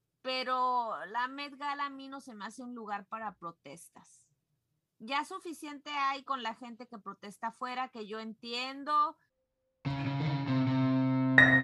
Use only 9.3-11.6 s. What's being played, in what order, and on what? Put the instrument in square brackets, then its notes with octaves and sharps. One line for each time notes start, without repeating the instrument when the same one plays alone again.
[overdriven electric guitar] C#3
C#3
D#3
C#3
C3
C3
[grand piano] A#6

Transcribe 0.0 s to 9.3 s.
pero la Met Gala a mí no se me hace un lugar para protestas. Ya suficiente hay con la gente que protesta afuera, que yo entiendo